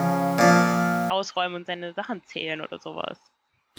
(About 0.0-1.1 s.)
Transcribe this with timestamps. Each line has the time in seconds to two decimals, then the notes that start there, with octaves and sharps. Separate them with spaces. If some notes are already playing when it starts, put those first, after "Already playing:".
Already playing: C#3 F3
0.38 A#2 F3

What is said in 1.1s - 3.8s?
ausräumen und seine Sachen zählen oder sowas.